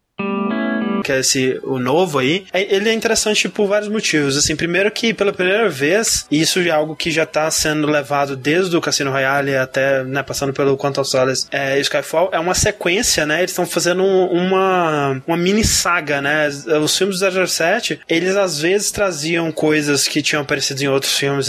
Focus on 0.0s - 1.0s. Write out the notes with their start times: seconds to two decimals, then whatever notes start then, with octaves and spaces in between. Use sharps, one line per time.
0.19 G3 A3
0.29 B3
0.38 A3
0.46 B3
0.50 A3 C#4 E4
0.64 B3
0.73 A3
0.81 G3 B3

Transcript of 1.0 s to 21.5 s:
Que é esse, o novo aí, é- ele é interessante por vários motivos. Assim, primeiro que pela primeira vez, e isso é algo que já tá sendo levado desde o Cassino Royale até, né, passando pelo Quantum Solace é, e Skyfall, é uma sequência, né? Eles estão fazendo um- uma, uma mini saga, né? Os filmes do 007, eles às vezes traziam coisas que tinham aparecido em outros filmes